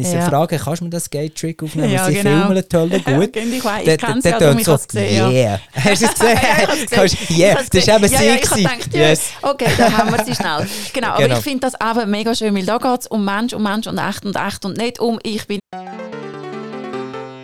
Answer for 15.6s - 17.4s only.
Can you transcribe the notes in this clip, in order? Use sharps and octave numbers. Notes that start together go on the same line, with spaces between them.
F#3 F#5
G5
A3
C5
D3 A#4
G4
D3 G4
F#4
A3 G4
A4
C4 G4
F#4
C3 G4
C3 A4